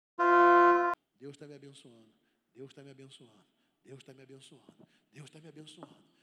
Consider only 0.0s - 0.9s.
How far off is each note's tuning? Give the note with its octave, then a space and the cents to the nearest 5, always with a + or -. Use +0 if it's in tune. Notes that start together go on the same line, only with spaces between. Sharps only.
F4 +0 C5 -45 E5 -5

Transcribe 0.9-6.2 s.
Deus está me abençoando, Deus está me abençoando, Deus está me abençoando, Deus está me abençoando,